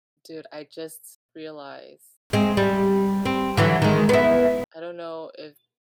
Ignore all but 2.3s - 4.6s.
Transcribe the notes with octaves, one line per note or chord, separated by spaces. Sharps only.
G#3 C4
G3
C4
D3 E3 F#3
D#3 G#3
B3 E4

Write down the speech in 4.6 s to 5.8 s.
I don't know if